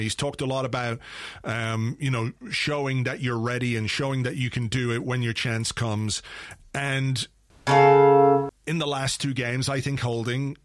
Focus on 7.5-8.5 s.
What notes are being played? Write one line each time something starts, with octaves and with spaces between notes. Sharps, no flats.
C#3 A4 F5